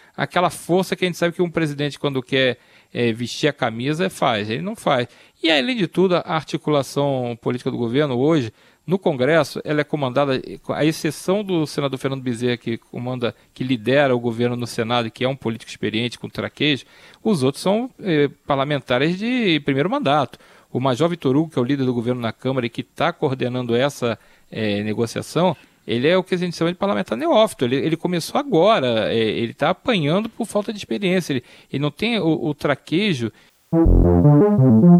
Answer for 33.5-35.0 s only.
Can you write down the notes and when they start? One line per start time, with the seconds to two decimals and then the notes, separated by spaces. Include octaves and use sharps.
33.72 E3
33.85 F1
34.04 F2
34.24 D3
34.41 G#3
34.58 C3
34.70 A2
34.82 F3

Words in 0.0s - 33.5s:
aquela força que a gente sabe que um presidente, quando quer é, vestir a camisa, faz. Ele não faz. E além de tudo, a articulação política do governo hoje no Congresso, ela é comandada, a exceção do senador Fernando Bezerra, que comanda, que lidera o governo no Senado e que é um político experiente com traquejo, os outros são eh, parlamentares de primeiro mandato. O Major Vitor Hugo, que é o líder do governo na Câmara e que está coordenando essa eh, negociação, ele é o que a gente chama de parlamentar neófito. Ele, ele começou agora, eh, ele está apanhando por falta de experiência. Ele, ele não tem o, o traquejo